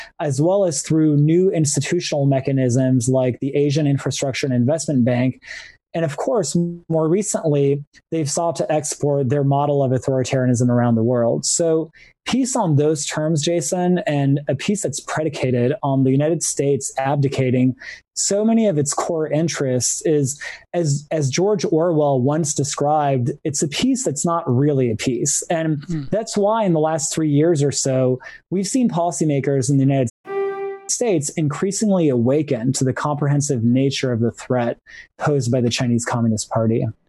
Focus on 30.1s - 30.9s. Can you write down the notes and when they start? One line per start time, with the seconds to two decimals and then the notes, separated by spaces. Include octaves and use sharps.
30.26 G4